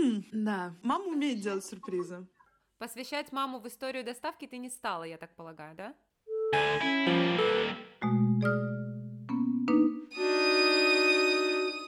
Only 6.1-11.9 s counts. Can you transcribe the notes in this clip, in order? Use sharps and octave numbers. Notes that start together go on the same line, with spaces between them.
A4
D2 D3 G#5
C#4 E4
F3 G3 A#3
A4 B4
B2 G#3 A3 F#4
G#4 D5 D#6 F6
A#3 B3 C#4
A#3 D4 D#4 B4
D4 D#4 F#4 D#6 D#7